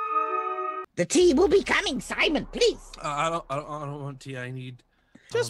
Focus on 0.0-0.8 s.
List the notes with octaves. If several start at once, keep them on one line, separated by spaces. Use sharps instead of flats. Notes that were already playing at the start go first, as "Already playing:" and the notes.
Already playing: A4 D#6
D#4
F#4
D#4
F#4